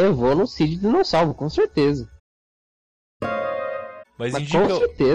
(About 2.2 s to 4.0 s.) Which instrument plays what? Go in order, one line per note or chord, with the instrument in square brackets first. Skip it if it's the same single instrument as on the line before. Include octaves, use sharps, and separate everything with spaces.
[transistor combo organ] C5 D#5 [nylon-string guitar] C#5 F5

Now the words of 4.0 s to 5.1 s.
Mas, Mas indica, com certeza.